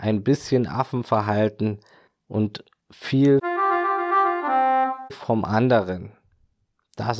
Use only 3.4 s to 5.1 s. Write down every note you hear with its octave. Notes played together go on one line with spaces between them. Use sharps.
F4
G4
F4
G4
F4
G4
F4
D4
C4